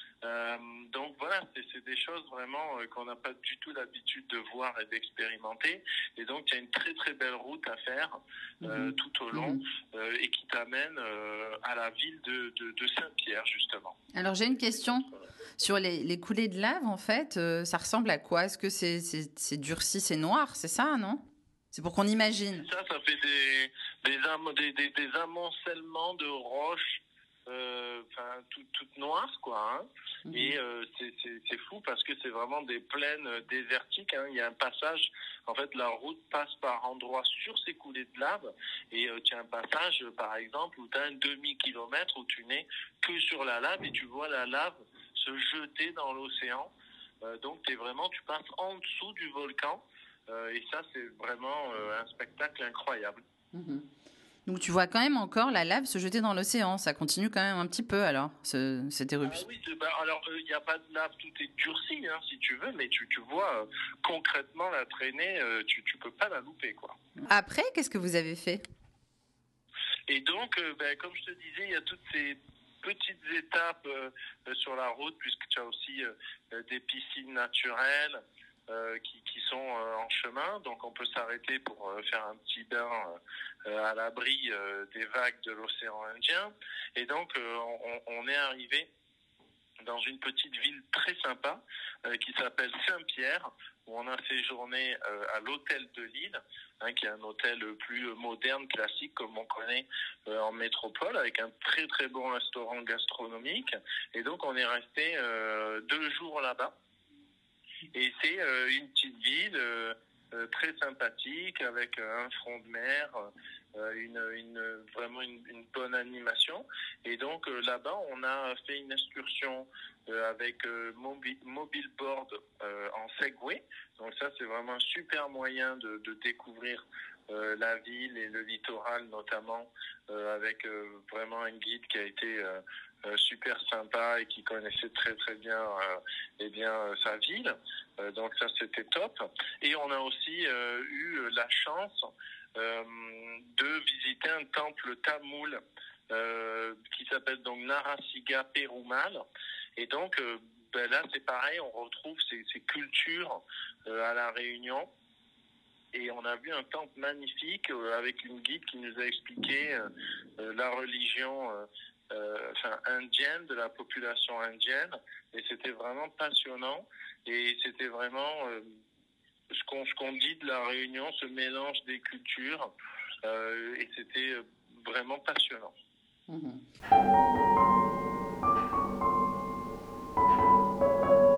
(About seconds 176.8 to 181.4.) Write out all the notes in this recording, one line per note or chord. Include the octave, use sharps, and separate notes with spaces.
G5
A#5
A#5
C6
D6
C#6
C6
B5
B5
C#5
C#5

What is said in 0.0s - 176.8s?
Euh, donc voilà, c'est des choses vraiment euh, qu'on n'a pas du tout l'habitude de voir et d'expérimenter. Et donc il y a une très très belle route à faire euh, mhm. tout au long mhm. et qui t'amène à la ville de, de, de Saint-Pierre justement. Alors j'ai une question sur les, les, coulées de lave en fait, ça ressemble à quoi? Est-ce que c'est durci, c'est noir, c'est ça, non? C'est pour qu'on imagine. Ça, ça fait des, des, des, des amoncellements de roches euh, toutes toute noires quoi. Hein. Mhm. Et euh, c'est fou parce que c'est vraiment des plaines euh, désertiques. Hein. Il y a un passage, en fait, la route passe par endroits sur ces coulées de lave. Et tu as un passage, par exemple, où tu as un demi-kilomètre où tu n'es que sur la lave et tu vois la lave se jeter dans l'océan. donc es vraiment, tu passes en dessous du volcan. et ça, c'est vraiment un spectacle incroyable. Mhm. Donc tu vois quand même encore la lave se jeter dans l'océan. Ça continue quand même un petit peu alors, ce, cette éruption. Ah oui, bah, alors il euh, n'y a pas de lave, tout est durci hein, si tu veux, mais tu, tu vois euh, concrètement la traînée, euh, tu tu peux pas la louper quoi. Après, qu'est-ce que vous avez fait? Et donc, ben, comme je te disais, il y a toutes ces petites étapes sur la route puisque tu as aussi des piscines naturelles. Euh, qui, qui, sont euh, en chemin. Donc on peut s'arrêter pour euh, faire un petit bain à l'abri des vagues de l'océan Indien. Et donc on, on, est arrivé dans une petite ville très sympa qui s'appelle Saint-Pierre, où on a séjourné à l'hôtel de Lille, hein, qui est un hôtel plus moderne, classique, comme on connaît en métropole, avec un très très bon restaurant gastronomique. Et donc on est resté deux jours là-bas. Et c'est une petite ville euh, très sympathique avec euh, un front de mer, euh, une, une, vraiment une, une, bonne animation. Et donc là-bas, on a fait une excursion avec mobile, mobile board en Segway. Donc ça, c'est vraiment un super moyen de, de découvrir la ville et le littoral notamment avec vraiment un guide qui a été super sympa et qui connaissait très très bien eh bien sa ville. Euh, donc ça, c'était top. Et on a aussi euh, eu la chance euh, de visiter un temple tamoul qui s'appelle donc Narasiga Perumal. Et donc ben là, c'est pareil, on retrouve ces cultures à la Réunion. Et on a vu un temple magnifique avec une guide qui nous a expliqué la religion enfin, indienne, de la population indienne. Et c'était vraiment passionnant. Et c'était vraiment euh, ce qu'on dit de la Réunion, ce mélange des cultures. Euh, et c'était euh, vraiment passionnant. Mhm.